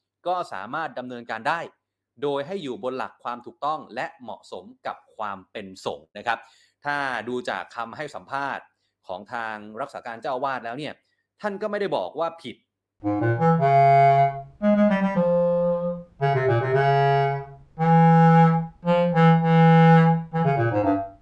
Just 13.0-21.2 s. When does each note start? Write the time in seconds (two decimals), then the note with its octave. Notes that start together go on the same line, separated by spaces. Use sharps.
13.04 G#2
13.21 A#2
13.39 E3
13.57 C#3
14.62 G#3
14.76 G#3
14.90 G3
15.02 G3
15.16 F3
16.21 C#3
16.35 C3
16.48 A#2
16.61 C3
16.74 C#3
17.79 E3
18.85 F3
19.12 E3
19.38 E3
20.34 E3
20.44 C#3
20.57 A#2
20.71 G#2
20.84 G2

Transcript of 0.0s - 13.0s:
ก็สามารถดำเนินการได้โดยให้อยู่บนหลักความถูกต้องและเหมาะสมกับความเป็นสงฆ์นะครับถ้าดูจากคำให้สัมภาษณ์ของทางรักษาการเจ้าวาดแล้วเนี่ยท่านก็ไม่ได้บอกว่าผิด